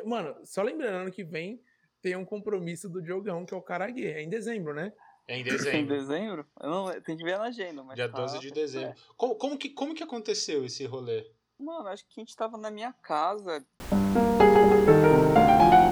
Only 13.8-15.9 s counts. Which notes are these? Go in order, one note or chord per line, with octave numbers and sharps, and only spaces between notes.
G2
A#3
G3 G#4
G#4
G3
G#4
D#3 A4
A#4
C3
D2 F5
G5
F3 G#5
F#5